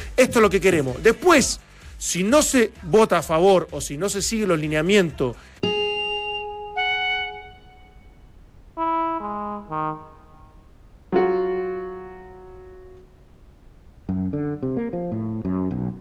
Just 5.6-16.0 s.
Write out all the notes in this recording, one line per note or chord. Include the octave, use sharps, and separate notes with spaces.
G#4 F7
F#5
E4
G#3
D#3
F#3 F4 F#4
F#2
D3
C3
A#3
F3
A2
F#2
B1